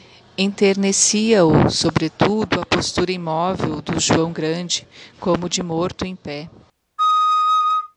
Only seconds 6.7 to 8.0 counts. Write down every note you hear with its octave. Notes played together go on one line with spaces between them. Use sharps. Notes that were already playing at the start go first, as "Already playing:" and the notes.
D#6